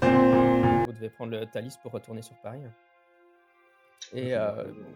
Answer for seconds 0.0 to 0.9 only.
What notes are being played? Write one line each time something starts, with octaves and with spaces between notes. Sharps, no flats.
A#2 C4 C5
A#2
A#2